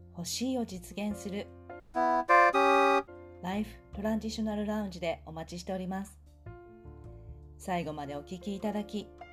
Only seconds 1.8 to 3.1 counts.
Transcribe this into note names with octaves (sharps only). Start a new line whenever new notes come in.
B3 E4
F4 C5 D5
C#4 G4 D#6